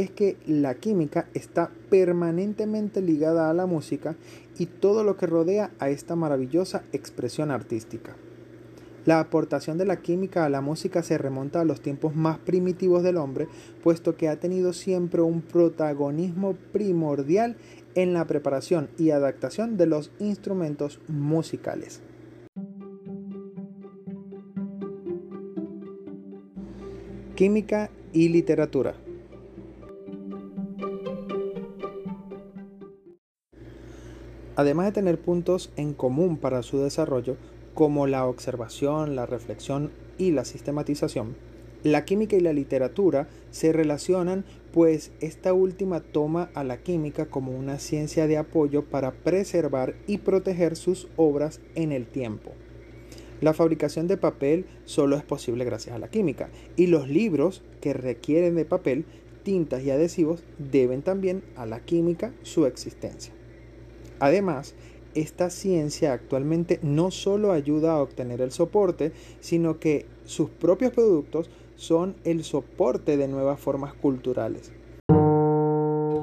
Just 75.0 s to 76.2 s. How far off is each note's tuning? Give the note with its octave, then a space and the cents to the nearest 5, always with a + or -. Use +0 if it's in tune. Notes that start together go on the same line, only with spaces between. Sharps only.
D#3 -45